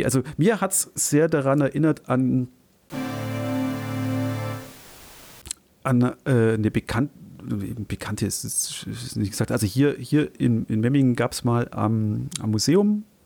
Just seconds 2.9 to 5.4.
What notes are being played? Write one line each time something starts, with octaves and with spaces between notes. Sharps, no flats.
A2 D3 C4 D5